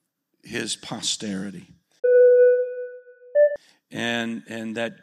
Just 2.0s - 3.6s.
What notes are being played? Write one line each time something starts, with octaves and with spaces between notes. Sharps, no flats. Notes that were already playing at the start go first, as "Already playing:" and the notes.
B4
D5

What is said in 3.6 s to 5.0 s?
and, and that